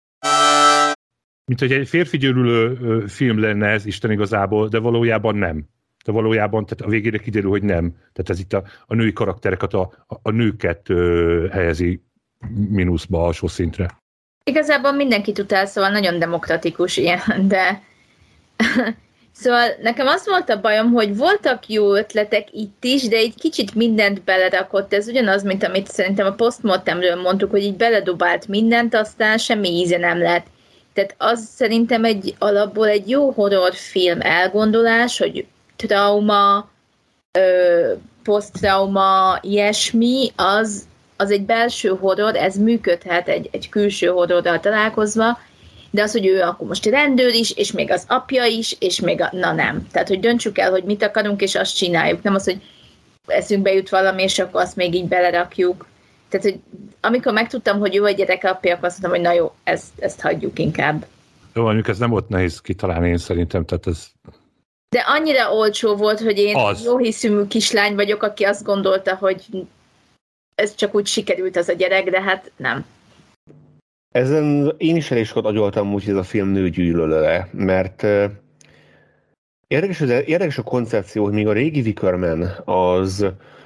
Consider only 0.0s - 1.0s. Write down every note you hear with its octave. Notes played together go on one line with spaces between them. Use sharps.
D3 E5 G5